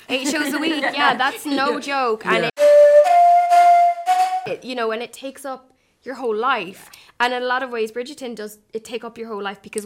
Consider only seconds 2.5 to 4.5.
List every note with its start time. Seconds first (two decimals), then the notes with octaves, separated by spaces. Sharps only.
2.58 D5
3.04 F#5
3.08 F5
3.50 F5
4.07 F#5
4.19 F#5
4.29 F#5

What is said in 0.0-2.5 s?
eight shows a week. Yeah, that's no joke, and Yeah.